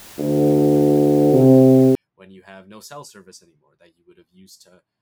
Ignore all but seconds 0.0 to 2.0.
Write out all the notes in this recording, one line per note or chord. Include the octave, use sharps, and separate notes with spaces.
D2
C3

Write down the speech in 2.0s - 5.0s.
when you have no cell service anymore that you would have used to